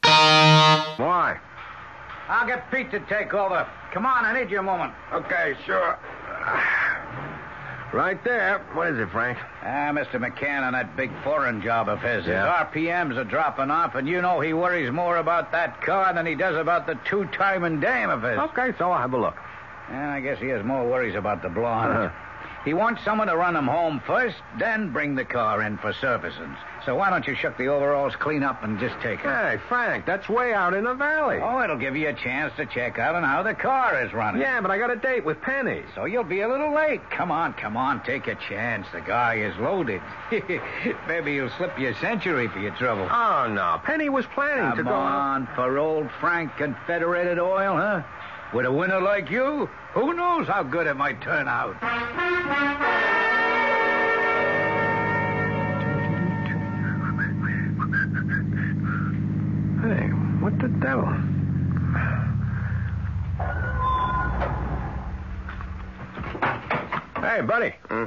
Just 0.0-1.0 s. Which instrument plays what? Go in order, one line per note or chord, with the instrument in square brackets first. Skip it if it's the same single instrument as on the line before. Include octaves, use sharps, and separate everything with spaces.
[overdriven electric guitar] A#4 D#5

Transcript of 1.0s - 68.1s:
Why? I'll get Pete to take over. Come on, I need you a moment. Okay, sure. Right there. What is it, Frank? Ah, Mr. McCann on that big foreign job of his. Yeah. His RPMs are dropping off, and you know he worries more about that car than he does about the two-timing dame of his. Okay, so I'll have a look. And I guess he has more worries about the blonde. Uh-huh. He wants someone to run him home first, then bring the car in for servicing. So why don't you shuck the overalls clean up and just take it? Hey, Frank, that's way out in the valley. Oh, it'll give you a chance to check out on how the car is running. Yeah, but I got a date with Penny. So you'll be a little late. Come on, come on, take a chance. The guy is loaded. Maybe he'll slip you a century for your trouble. Oh, no. Penny was planning Come to go on, for old Frank Confederated Oil, huh? With a winner like you, who knows how good it might turn out? Hey, what the devil? Hey, buddy.